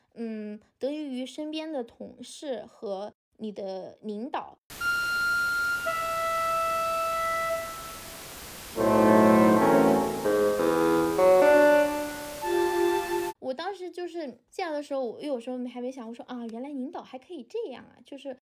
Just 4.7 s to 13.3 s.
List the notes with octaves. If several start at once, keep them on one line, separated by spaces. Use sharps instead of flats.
F6
E5
B1 A2 F#3 A3 D#4 C5
E2 A3 C4 C#4 F#4 A#4
G#2
E2
F#3
D4
F4 G4 A5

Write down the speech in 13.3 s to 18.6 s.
我当时就是这样的时候，我有时候还没想，我说啊，原来领导还可以这样啊，就是